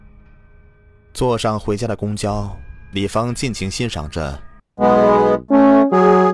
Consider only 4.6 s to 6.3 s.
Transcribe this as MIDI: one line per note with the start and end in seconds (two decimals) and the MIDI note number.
4.80 5.38 35
4.80 5.35 56
4.80 5.35 59
5.51 5.82 57
5.51 5.86 61
5.92 6.30 54
5.92 6.30 68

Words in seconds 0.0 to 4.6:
坐上回家的公交，李芳尽情欣赏着